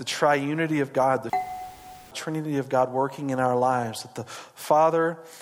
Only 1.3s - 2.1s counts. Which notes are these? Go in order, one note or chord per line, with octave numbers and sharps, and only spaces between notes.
F#5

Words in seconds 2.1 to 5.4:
Trinity of God working in our lives. That the Father,